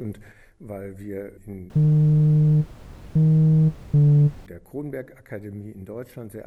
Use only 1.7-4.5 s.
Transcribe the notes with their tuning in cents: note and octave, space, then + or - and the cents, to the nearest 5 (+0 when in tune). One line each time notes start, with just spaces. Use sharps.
D#3 -40
D#3 +15
D3 -5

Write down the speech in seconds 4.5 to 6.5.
der Kronberg Akademie in Deutschland sehr